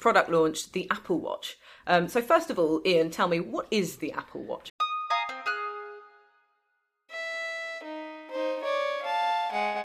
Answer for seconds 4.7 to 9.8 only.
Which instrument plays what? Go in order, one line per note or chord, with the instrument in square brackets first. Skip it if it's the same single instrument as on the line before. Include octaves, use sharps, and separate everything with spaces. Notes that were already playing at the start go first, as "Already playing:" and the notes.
[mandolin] D#6
F5 G#5 A#5 D#6
C4
G#4 F6 F#6
[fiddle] E5
D#4
D#4 C5
C#5 D5
F5 A5
G#3 F#5